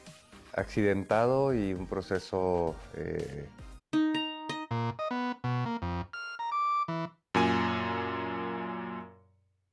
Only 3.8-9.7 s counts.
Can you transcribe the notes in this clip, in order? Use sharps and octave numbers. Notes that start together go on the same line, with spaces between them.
D#4
A#5
D#5
A#2
D#5
B3
B2
A#3
F2
F6
A#5
D6
E3
F#2 A#2 G#5